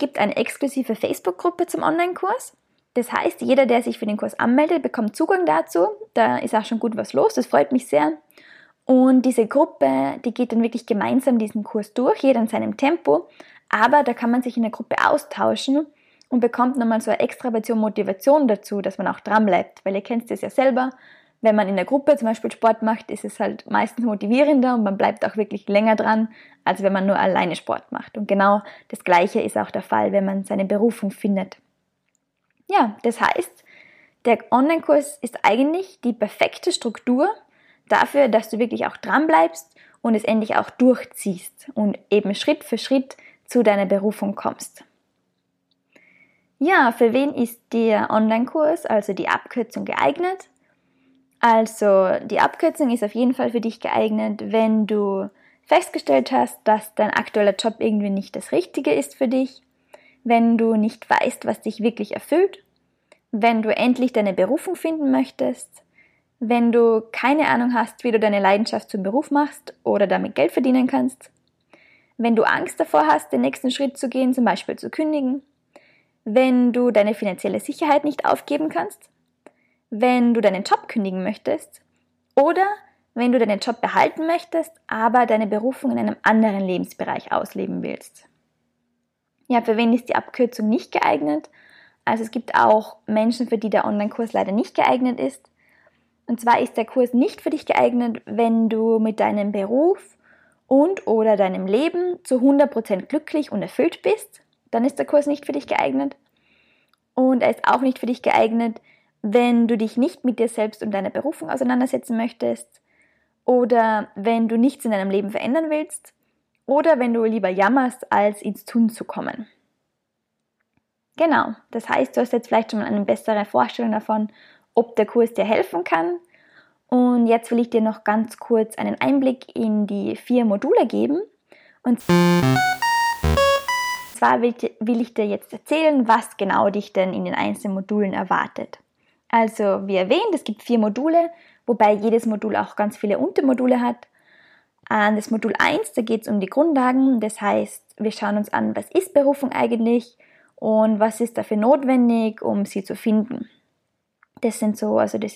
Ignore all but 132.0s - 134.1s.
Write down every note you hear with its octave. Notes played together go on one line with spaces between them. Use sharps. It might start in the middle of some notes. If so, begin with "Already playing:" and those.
F3
C3
F#5
A#5
D#2
C#5
B5